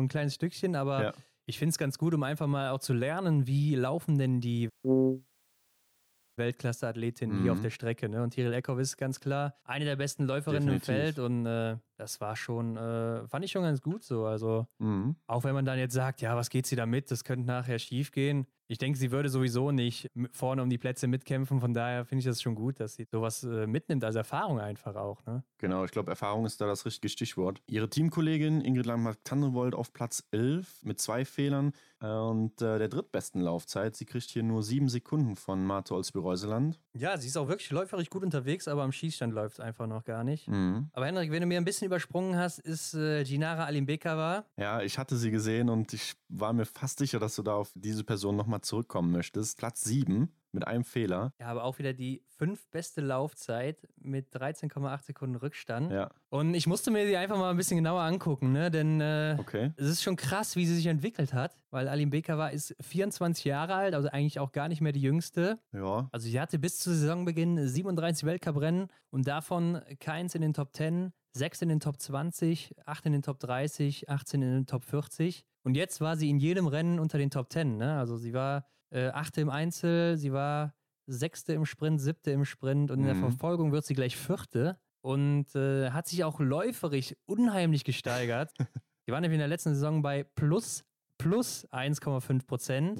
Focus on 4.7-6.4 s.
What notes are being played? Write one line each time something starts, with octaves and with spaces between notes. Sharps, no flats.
C3